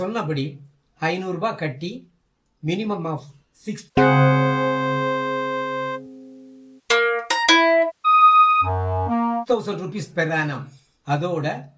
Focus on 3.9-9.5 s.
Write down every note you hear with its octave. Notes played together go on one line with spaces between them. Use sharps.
C#3 C4 G#4 C5 F#5
A#3
A#5
E4
D#6
F#2
A#3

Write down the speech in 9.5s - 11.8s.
thousand rupees per annum அதோட